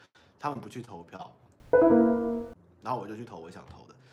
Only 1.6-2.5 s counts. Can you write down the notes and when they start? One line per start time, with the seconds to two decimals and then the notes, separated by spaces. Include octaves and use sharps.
1.73 B4
1.82 E4
1.90 A#3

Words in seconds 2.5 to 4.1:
然后我就去投我想投的。